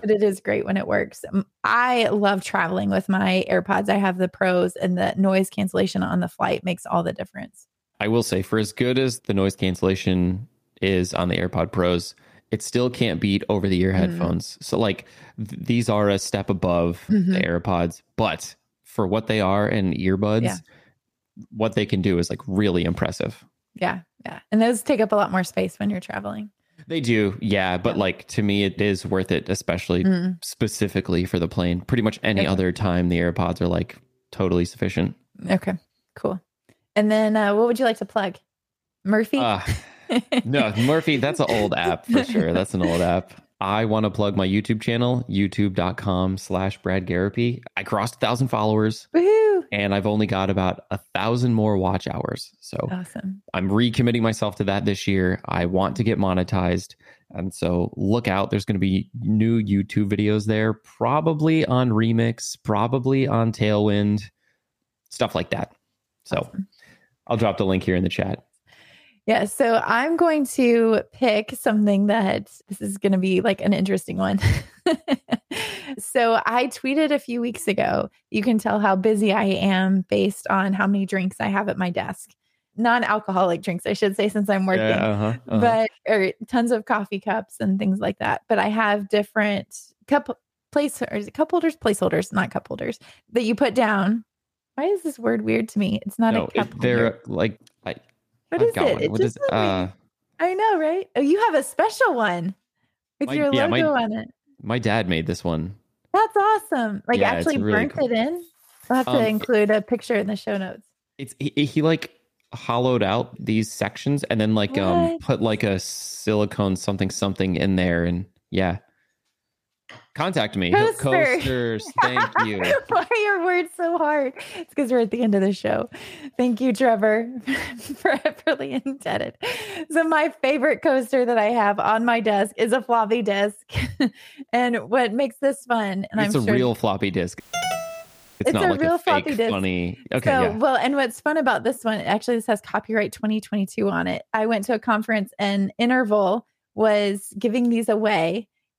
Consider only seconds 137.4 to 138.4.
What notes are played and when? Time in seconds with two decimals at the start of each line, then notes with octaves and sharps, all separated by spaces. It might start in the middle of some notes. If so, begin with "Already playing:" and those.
137.54 F5
137.62 F#5
137.71 E5